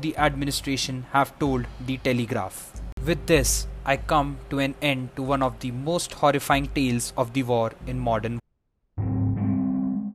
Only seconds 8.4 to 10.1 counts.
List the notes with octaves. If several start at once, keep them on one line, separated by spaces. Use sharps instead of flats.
G#2 C#3 F#3 C4
G3 G#3 C4